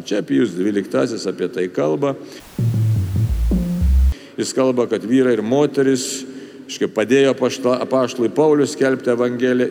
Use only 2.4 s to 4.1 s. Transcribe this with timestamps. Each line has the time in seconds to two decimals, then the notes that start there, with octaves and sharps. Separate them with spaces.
2.59 A#2
2.74 A2
2.96 F#2
3.16 A2
3.29 A1
3.51 F3
3.81 C2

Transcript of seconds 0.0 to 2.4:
Čia Pijus XII apie tai kalba.